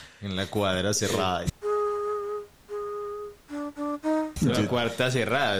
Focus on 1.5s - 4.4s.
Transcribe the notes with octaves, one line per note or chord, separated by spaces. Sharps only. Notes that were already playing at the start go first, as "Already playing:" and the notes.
G#4
G#4
D4
D4
D#4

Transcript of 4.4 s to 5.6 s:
Una cuarta cerrada.